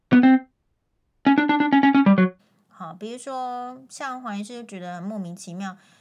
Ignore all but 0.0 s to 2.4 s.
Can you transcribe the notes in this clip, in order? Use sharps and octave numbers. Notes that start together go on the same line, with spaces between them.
B3
C4
C#4
D4
D4
D4
C#4
C#4
C#4
G3
F#3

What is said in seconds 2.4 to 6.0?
好，比如说像黄医师就觉得莫名其妙，